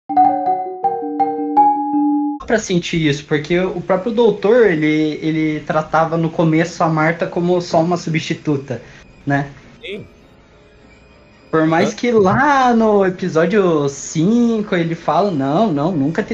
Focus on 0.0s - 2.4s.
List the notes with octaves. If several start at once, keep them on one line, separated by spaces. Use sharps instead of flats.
D4 G5
F#5
C#5 G5
F#4 F#5
F#4
A#4 G5
D4
A#4 G5
D4
F#4 G#5
D4
D4
D4